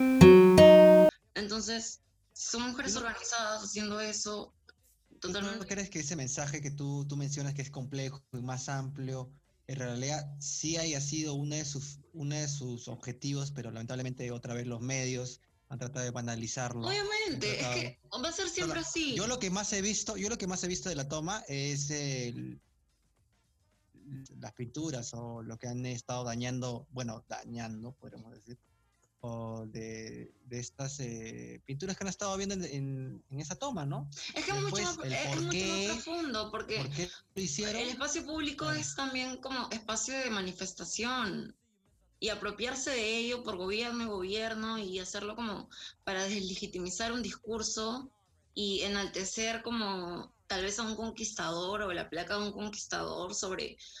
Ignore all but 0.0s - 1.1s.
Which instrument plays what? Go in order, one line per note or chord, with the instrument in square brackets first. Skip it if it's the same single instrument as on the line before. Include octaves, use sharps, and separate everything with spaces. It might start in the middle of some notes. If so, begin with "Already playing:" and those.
Already playing: [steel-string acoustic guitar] C4
F#3
D#4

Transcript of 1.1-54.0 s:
Entonces, son mujeres organizadas haciendo eso. Totalmente. ¿No crees que ese mensaje que tú, tú mencionas que es complejo y más amplio, en realidad sí haya sido uno de sus, uno de sus objetivos, pero lamentablemente otra vez los medios han tratado de banalizarlo. Obviamente, es que va a ser siempre así. Yo lo que más he visto, yo lo que más he visto de la toma es el, las pinturas o lo que han estado dañando, bueno, dañando, podríamos decir, o de, estas eh, pinturas que han estado viendo en, esa toma, ¿no? Es que es, mucho más, profundo, porque el espacio público es también como espacio de manifestación y apropiarse de ello por gobierno y gobierno y hacerlo como para deslegitimizar un discurso y enaltecer como tal vez a un conquistador o la placa de un conquistador sobre